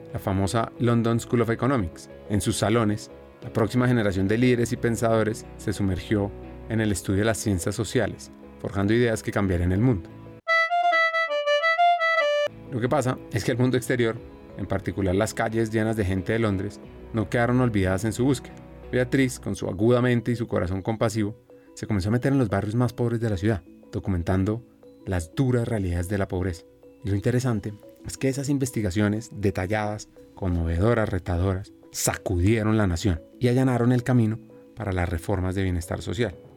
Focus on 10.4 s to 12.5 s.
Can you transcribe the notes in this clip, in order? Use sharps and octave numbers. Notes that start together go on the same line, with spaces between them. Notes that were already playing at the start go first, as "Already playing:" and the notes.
E5
F5
F5
E5
E5
D5
D5
E5
F5
E5
E5
D5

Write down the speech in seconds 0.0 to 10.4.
la famosa London School of Economics. En sus salones, la próxima generación de líderes y pensadores se sumergió en el estudio de las ciencias sociales, forjando ideas que cambiarían el mundo.